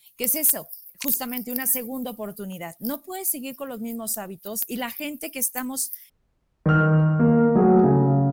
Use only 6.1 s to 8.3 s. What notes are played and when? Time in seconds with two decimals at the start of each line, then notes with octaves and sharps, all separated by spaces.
6.66 D#3 F6
7.19 A#3
7.55 F#3 A3 G#4
7.84 C#3